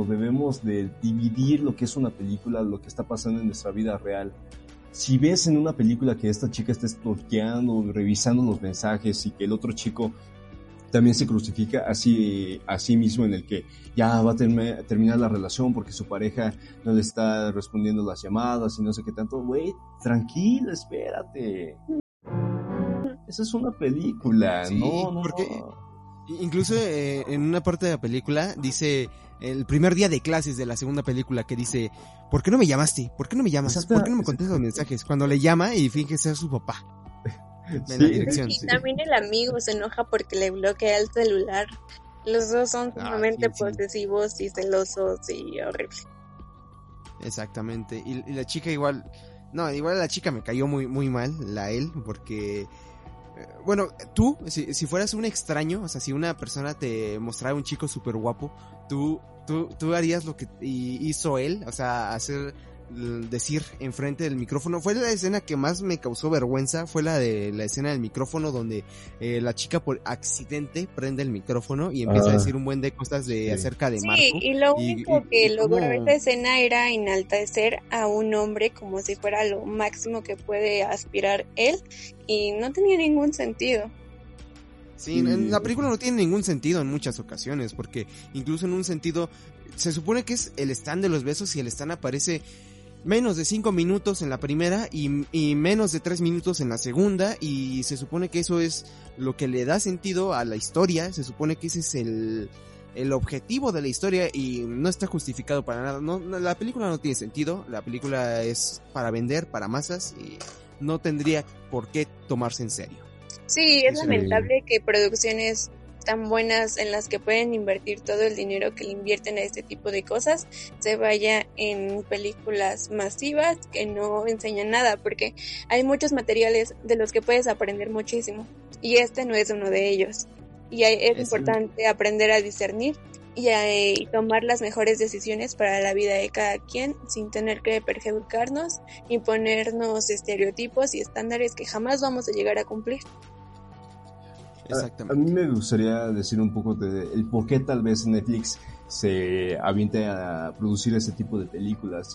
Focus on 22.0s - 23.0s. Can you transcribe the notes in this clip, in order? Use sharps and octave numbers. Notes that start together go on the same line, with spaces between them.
F#2 A#2 D3 F3 F#3
F1 F#3 G3 B3 C#4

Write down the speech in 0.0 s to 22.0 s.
Debemos de dividir lo que es una película, lo que está pasando en nuestra vida real si ves en una película que esta chica está estoqueando, revisando los mensajes y que el otro chico también se crucifica así, así mismo en el que ya va a terminar la relación porque su pareja no le está respondiendo las llamadas y no sé qué tanto, güey, tranquilo, espérate.